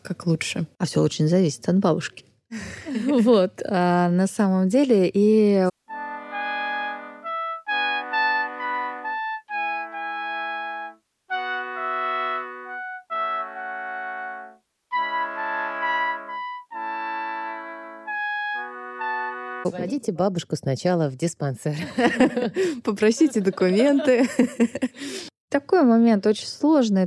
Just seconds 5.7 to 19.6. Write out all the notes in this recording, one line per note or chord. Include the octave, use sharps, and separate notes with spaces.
G#3 B3 D4 A5
G#5
E5
B3 D4 F#4 G#5
A5
B5
A5
A3 E4 G#5
G#5
B3 F#4 F#5
E5
F#5
A3 C#4 F#4 E5
F#5
G#3 C#4 E4 B5
A5
B5
B5
A3 C#4 E4 A5
G#5
B3 F#4
A5